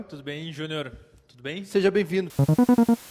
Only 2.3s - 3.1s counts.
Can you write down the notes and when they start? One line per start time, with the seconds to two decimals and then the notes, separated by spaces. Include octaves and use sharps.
2.39 C#3
2.48 D#3
2.58 B3
2.69 B3
2.78 A#3
2.89 A#3